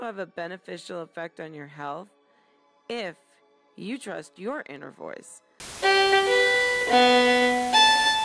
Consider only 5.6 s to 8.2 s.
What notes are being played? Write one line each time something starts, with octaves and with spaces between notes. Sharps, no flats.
G4
B4
B3
A5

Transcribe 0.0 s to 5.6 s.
have a beneficial effect on your health if you trust your inner voice.